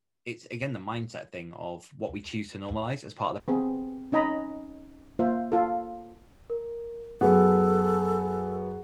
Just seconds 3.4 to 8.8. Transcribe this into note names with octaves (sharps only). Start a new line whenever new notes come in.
B3 C4 G#4
C#4 D#4 D#5 A#5 B5
A#3 F4 C5 E5
F4 A4
A#4
F#2 B3 G#4 A4 F#5